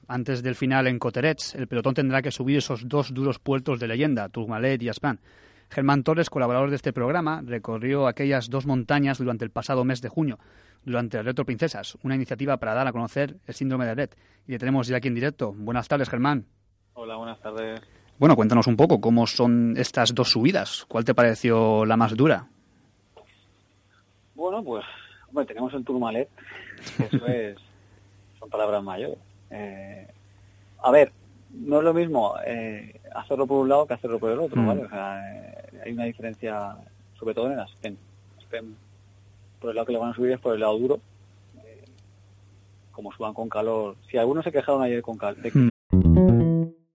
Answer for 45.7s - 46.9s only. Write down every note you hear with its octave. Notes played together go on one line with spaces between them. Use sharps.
F#2
E2
F#3
A#2
E3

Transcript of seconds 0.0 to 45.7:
Antes del final en Coterets, el pelotón tendrá que subir esos dos duros puertos de leyenda, Tourmalet y Aspan. Germán Torres, colaborador de este programa, recorrió aquellas dos montañas durante el pasado mes de junio, durante el Retro Princesas, una iniciativa para dar a conocer el síndrome de Red. Y le tenemos ya aquí en directo. Buenas tardes, Germán. Hola, buenas tardes. Bueno, cuéntanos un poco cómo son estas dos subidas. ¿Cuál te pareció la más dura? Bueno, pues, hombre, tenemos el Tourmalet, que eso es, palabras mayores. Eh, a ver, no es lo mismo eh, hacerlo por un lado que hacerlo por el otro, Mm. ¿vale? O sea, eh, hay una diferencia, sobre todo en. Las PEN, por el lado que le van a subir es por el lado duro. Eh, como suban con calor. Si algunos se quejaron ayer con cal- de- Mm.